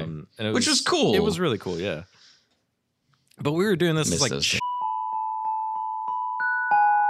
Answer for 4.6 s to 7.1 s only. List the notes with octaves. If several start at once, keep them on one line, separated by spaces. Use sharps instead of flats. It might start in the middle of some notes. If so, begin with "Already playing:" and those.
Already playing: B5
A5
A5
A5
B5
B5
F#6
G#5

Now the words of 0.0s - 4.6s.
Um, and it Which was cool. It was really cool, yeah. But we were doing this Miss as like those days.